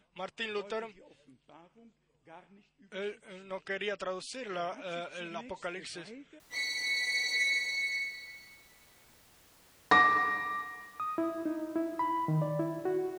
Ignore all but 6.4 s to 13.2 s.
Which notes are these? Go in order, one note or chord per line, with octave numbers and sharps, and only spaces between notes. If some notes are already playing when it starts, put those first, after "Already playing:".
B6 C#7
D6 A#6
D#6
E4
D#4
E4
B5
D#3
D5
E4
F#4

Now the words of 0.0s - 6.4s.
Martín Lutero, no quería traducir la, eh, el Apocalipsis.